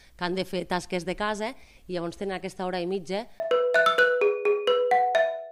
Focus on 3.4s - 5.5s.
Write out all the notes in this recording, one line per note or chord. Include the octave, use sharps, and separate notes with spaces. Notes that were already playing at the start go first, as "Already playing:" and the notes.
Already playing: E5
B4
E5 F#6
E6
B4 F#6
G#4
G#4
B4
F#5
E5